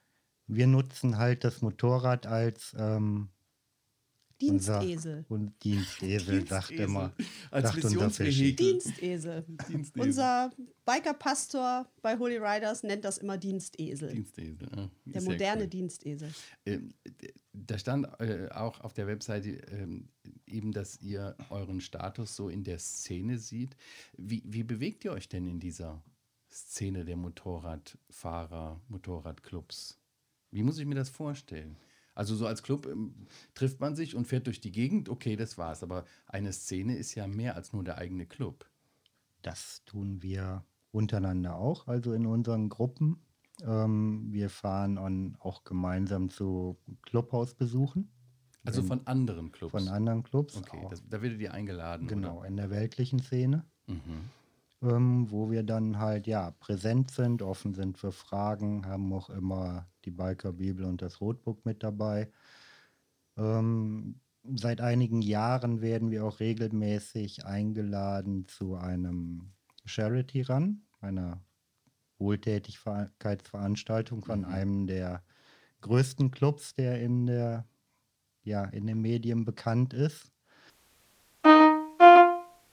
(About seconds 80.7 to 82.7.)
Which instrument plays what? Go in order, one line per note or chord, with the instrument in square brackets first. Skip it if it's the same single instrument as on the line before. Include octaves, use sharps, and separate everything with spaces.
[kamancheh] D#4
F4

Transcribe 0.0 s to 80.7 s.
wir nutzen halt das Motorrad als ähm, Dienstesel. Unser, und Dienstesel, sagt immer. Als Missionsvehikel. Dienstesel. Dienstesel. Unser Biker-Pastor bei Holy Riders nennt das immer Dienstesel. Dienstesel. ah, Der moderne cool. Dienstesel. Ähm, Da stand äh, auch auf der Webseite ähm, eben, dass ihr euren Status so in der Szene sieht. Wie, wie bewegt ihr euch denn in dieser Szene der Motorradfahrer, Motorradclubs? Wie muss ich mir das vorstellen? Also so als Club ähm, trifft man sich und fährt durch die Gegend, okay, das war's. Aber eine Szene ist ja mehr als nur der eigene Club. Das tun wir untereinander auch, also in unseren Gruppen. Ähm, wir fahren on, auch gemeinsam zu Clubhausbesuchen Also von anderen Clubs. von anderen Clubs. Okay, das, da werdet ihr eingeladen. genau, Oder? in der weltlichen Szene. Mhm. Ähm, wo wir dann halt ja präsent sind, offen sind für Fragen, haben auch immer die Biker Bibel und das Rotbuch mit dabei. Ähm, seit einigen Jahren werden wir auch regelmäßig eingeladen zu einem Charity Run, einer Wohltätigkeitsveranstaltung von einem der größten Clubs, der in der ja in den Medien bekannt ist.